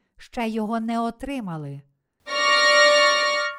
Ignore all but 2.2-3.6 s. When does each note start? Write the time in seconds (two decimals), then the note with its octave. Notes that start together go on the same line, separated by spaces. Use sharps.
2.31 D5 C#6 F6 A#6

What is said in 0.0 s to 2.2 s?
ще його не отримали.